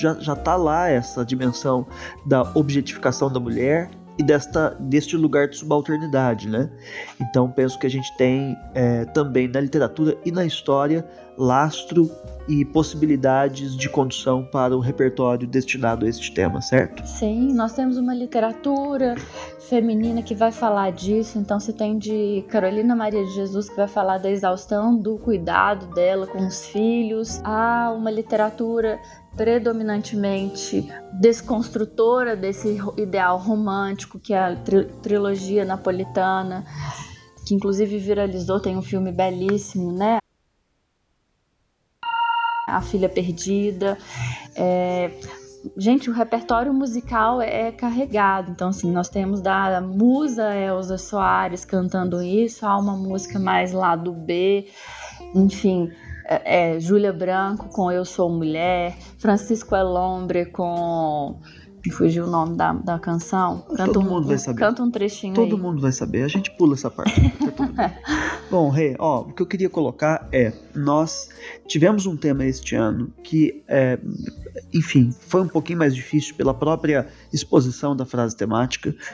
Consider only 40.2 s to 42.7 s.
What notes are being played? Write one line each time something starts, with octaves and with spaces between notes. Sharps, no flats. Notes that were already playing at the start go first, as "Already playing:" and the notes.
A#5 F6